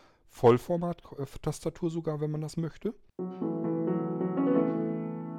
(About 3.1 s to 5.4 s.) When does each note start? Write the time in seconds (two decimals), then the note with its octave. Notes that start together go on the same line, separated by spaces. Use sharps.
3.19 F#3
3.41 E3 A3
3.64 E3 A3
3.87 F#3
4.21 F#3
4.37 C#4
4.47 B3
4.55 E3 A3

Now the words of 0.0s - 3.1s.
Vollformat-Tastatur sogar, wenn man das möchte.